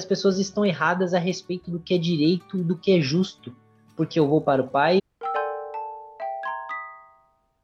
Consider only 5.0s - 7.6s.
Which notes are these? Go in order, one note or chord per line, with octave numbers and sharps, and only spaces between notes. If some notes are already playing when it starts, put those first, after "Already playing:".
A#4 G5 E6
A4 D5 F#5 G#5 C6 G6
A5
E5 G5
A#5 C6 G#6
D#6 B6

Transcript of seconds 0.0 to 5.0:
as pessoas estão erradas a respeito do que é direito do que é justo, porque eu vou para o Pai